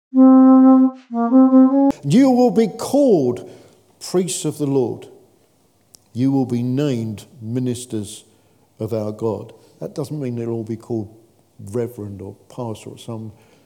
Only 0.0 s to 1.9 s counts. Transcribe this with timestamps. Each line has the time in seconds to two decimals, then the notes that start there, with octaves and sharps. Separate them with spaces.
0.13 C4
1.11 A#3
1.30 C4
1.49 C4
1.69 C#4